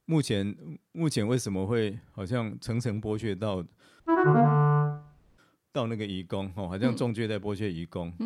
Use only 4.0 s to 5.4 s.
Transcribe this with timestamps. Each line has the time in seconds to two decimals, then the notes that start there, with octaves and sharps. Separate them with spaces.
4.08 E4
4.17 F#4
4.25 D3
4.34 A#3
4.42 D3